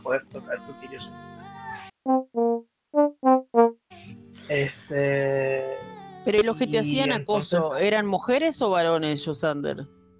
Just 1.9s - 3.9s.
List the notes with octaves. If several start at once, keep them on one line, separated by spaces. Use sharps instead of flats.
C4
A#3
D4
C4
A#3